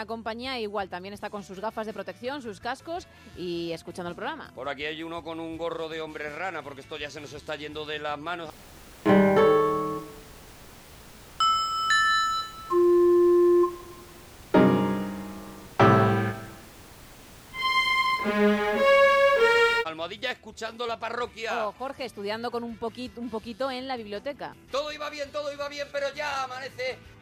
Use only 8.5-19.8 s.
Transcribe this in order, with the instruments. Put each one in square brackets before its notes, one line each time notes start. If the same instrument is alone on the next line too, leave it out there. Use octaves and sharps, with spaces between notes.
[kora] G#2 D#3 G3
A4 C#5
[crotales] E6
A6
[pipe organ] F4
[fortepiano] G2 C3 F#3 D#4 G#4 A#4
C2 A2 G4 E5
[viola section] C6
G#3
C#5
A#4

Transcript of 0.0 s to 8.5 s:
compañía, igual también está con sus gafas de protección, sus cascos y escuchando el programa. Por aquí hay uno con un gorro de hombre rana, porque esto ya se nos está yendo de las manos.